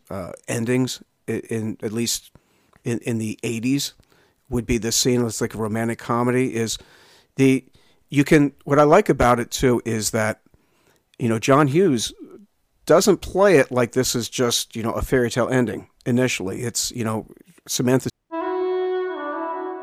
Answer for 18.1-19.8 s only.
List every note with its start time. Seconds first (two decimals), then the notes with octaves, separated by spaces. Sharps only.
18.32 E4
18.41 F#4
19.09 E4
19.17 D4
19.35 E4
19.54 F#4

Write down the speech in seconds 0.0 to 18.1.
uh, endings in, in at least in, in the '80s. Would be this scene. It's like a romantic comedy. Is the you can what I like about it too is that you know John Hughes doesn't play it like this is just you know a fairy tale ending initially it's you know Samantha